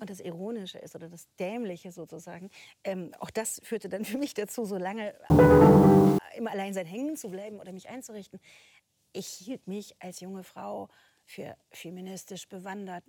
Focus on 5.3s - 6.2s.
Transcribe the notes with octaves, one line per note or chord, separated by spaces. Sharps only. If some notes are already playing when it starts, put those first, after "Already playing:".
Already playing: E1 D#2 D3
B4
G#4
G1 F#2 D#3 G3 A4
G4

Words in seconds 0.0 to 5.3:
Und das Ironische ist oder das Dämliche sozusagen, ähm, auch das führte dann für mich dazu, so lange